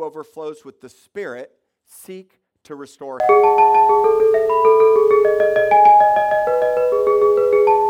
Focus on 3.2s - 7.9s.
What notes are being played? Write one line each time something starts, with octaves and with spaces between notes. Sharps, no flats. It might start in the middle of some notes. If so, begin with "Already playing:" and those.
Already playing: D#5 F#5
G#4
A5
A5
A5
G#4
A4
A4
E5
B5
A4
A4
G#4
G#4
D#5
D#5
D#5
G#5
G#5
D#5
D#5
D#5
B4
D#5
B4
G#4
G#4
G#4
B4
G#4
A5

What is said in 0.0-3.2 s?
overflows with the Spirit seek to restore